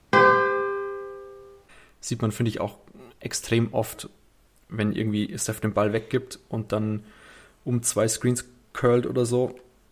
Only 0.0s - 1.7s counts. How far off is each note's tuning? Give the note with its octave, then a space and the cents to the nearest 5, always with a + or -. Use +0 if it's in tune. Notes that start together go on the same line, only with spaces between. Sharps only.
G4 +25 C5 -30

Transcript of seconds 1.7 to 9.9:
Sieht man, finde ich, auch extrem oft, wenn irgendwie Steph den Ball weggibt und dann um zwei Screens curlt oder so